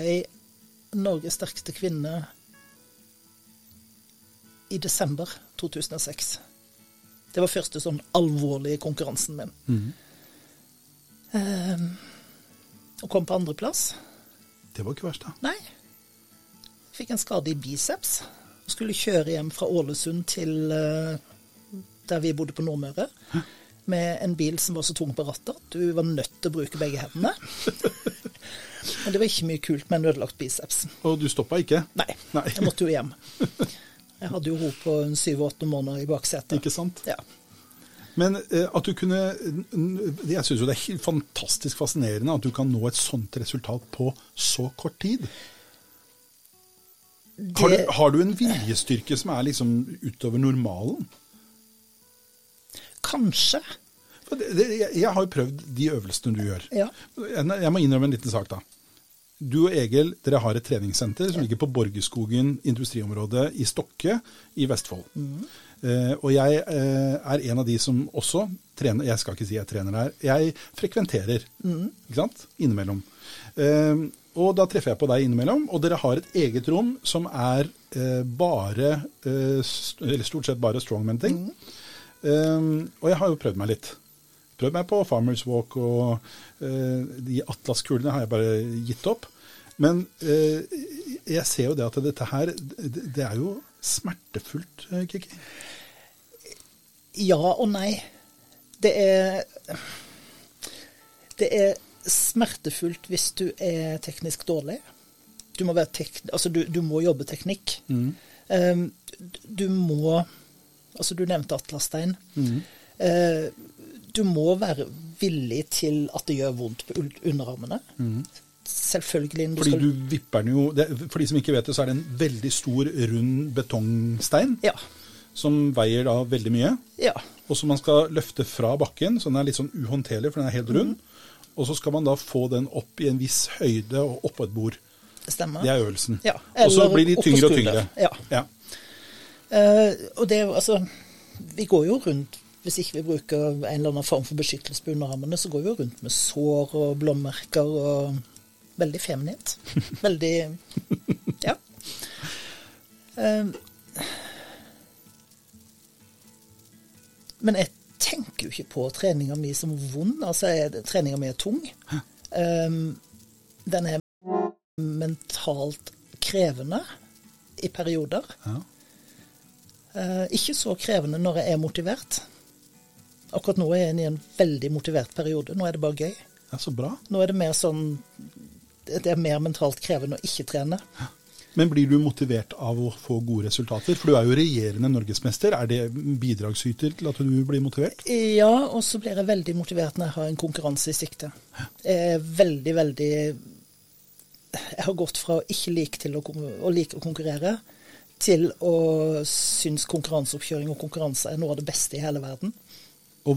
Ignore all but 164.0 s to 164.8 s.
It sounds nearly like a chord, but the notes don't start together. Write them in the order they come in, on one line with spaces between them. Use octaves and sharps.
F#3 G#3 F4